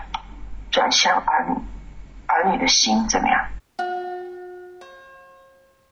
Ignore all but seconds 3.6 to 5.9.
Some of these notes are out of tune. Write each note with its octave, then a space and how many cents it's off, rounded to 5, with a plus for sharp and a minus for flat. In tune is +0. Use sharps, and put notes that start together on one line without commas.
F#4 -45
C5 +45